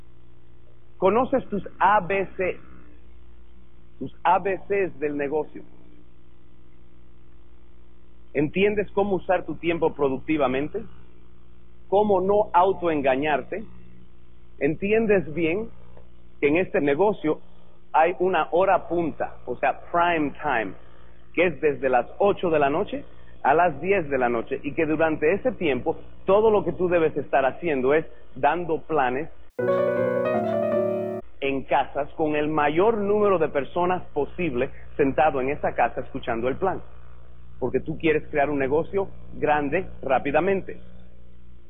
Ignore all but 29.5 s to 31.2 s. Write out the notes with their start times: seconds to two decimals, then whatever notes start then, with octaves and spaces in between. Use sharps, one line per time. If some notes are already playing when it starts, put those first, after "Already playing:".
29.59 B2 F#3 B4
29.68 C#5
29.78 D5
29.87 B4
29.96 B2 F#3 C5
30.06 B4
30.15 C#5
30.25 D#5
30.34 A2 F#3 F5
30.44 E5
30.53 D5
30.62 D#5
30.72 A2 F#3 D5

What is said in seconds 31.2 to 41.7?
en casas con el mayor número de personas posible sentado en esa casa escuchando el plan. Porque tú quieres crear un negocio grande rápidamente.